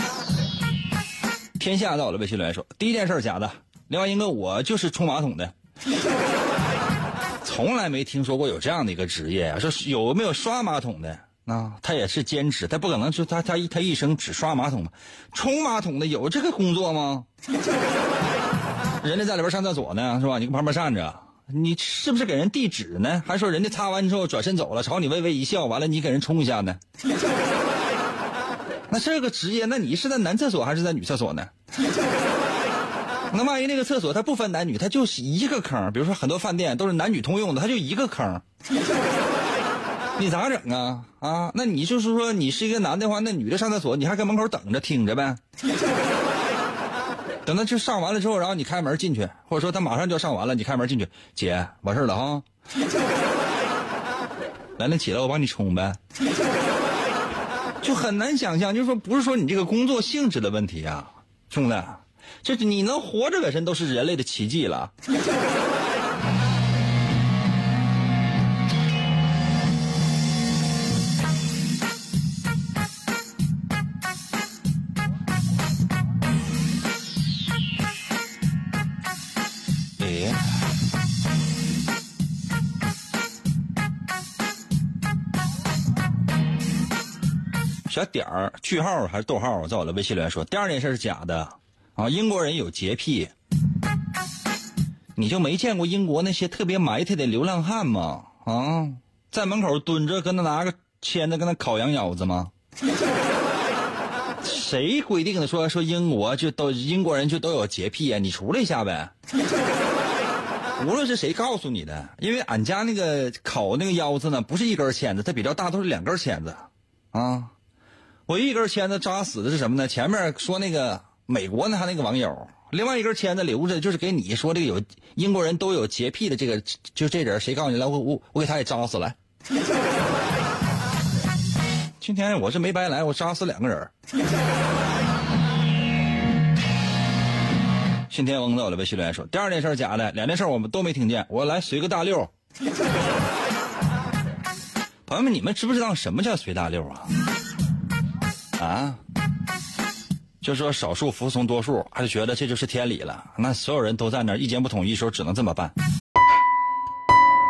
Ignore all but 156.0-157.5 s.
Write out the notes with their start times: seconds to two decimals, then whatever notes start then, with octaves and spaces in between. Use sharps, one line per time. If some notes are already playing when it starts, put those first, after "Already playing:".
156.16 B5
157.09 B5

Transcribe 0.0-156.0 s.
天下到了。微信留言说，第一件事假的。另外一个，我就是冲马桶的，从来没听说过有这样的一个职业呀。说有没有刷马桶的？啊，他也是兼职，他不可能说他他他一生只刷马桶冲马桶的有这个工作吗？人家在里边上厕所呢，是吧？你搁旁边站着。你是不是给人递纸呢？还说人家擦完之后转身走了，朝你微微一笑，完了你给人冲一下呢？那这个职业，那你是在男厕所还是在女厕所呢？那万一那个厕所它不分男女，它就是一个坑，比如说很多饭店都是男女通用的，它就一个坑，你咋整啊？啊，那你就是说你是一个男的话，那女的上厕所你还搁门口等着听着呗？等他去上完了之后，然后你开门进去，或者说他马上就要上完了，你开门进去，姐完事了哈。来，那起来，我帮你冲呗。就很难想象，就是说不是说你这个工作性质的问题啊，兄弟，这你能活着本身都是人类的奇迹了。小点儿句号还是逗号？在我的微信里面说，第二件事是假的啊！英国人有洁癖，你就没见过英国那些特别埋汰的流浪汉吗？啊，在门口蹲着，跟他拿个签子，跟他烤羊腰子吗？谁规定的说说英国就都英国人就都有洁癖啊？你出来一下呗！无论是谁告诉你的，因为俺家那个烤那个腰子呢，不是一根签子，它比较大，都是两根签子啊。我一根签子扎死的是什么呢？前面说那个美国呢，他那个网友，另外一根签子留着，就是给你说这个有英国人都有洁癖的这个，就这人谁告诉你来？我我我给他也扎死来。今天我是没白来，我扎死两个人。信天翁在我的微信留言说，第二件事假的，两件事我们都没听见。我来随个大溜。朋友们，你们知不知道什么叫随大溜啊？啊，就说少数服从多数，还是觉得这就是天理了？那所有人都在那意见不统一的时候，只能这么办？